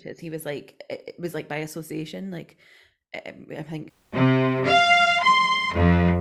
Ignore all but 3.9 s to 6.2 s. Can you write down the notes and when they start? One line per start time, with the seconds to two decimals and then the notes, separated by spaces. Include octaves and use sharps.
4.13 C3
4.67 F5
5.22 C6
5.74 F2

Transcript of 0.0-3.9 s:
He was like, it was like by association. Like, um, I think